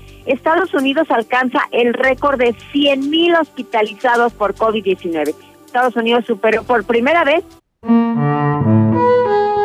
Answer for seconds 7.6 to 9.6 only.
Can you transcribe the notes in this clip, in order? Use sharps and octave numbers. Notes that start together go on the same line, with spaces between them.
A#3
D3
A2
B4
G#4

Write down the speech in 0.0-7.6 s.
Estados Unidos alcanza el récord de 100.000 hospitalizados por COVID-19. Estados Unidos superó por primera vez